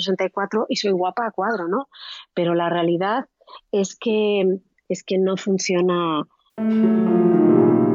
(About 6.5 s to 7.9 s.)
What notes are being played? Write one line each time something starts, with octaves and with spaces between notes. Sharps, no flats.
A3
F#3
F3
D#3
A#2
C3
C#3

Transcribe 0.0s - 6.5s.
sesenta y cuatro y soy guapa a cuadro, ¿no? Pero la realidad es que, es que no funciona.